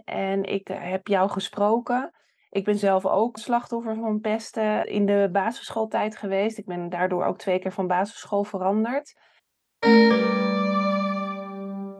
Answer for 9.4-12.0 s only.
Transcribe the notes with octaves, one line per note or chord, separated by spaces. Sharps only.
A3 C#4 A#4 D5
G3 B4 D5